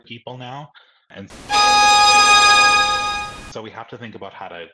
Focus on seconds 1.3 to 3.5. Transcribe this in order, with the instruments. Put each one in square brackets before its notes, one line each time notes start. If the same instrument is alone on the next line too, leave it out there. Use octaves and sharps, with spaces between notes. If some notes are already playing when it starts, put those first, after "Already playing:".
[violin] G#5 D#6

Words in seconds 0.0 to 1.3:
people now. And